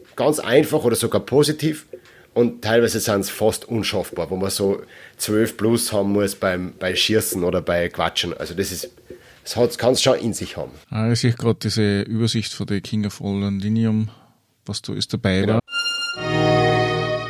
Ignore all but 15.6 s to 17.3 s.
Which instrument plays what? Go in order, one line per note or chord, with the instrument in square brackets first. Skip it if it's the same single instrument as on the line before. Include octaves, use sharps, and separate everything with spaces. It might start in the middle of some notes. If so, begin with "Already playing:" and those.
[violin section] F6
[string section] A#1 D#3 [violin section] F#4 D#5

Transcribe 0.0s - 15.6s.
ganz einfach oder sogar positiv und teilweise sind es fast unschaffbar, wo man so 12 plus haben muss beim, bei Schießen oder bei Quatschen. Also das ist, das kann es schon in sich haben. Ah, ich sehe gerade diese Übersicht von der King of All Linium, was da ist dabei genau, war.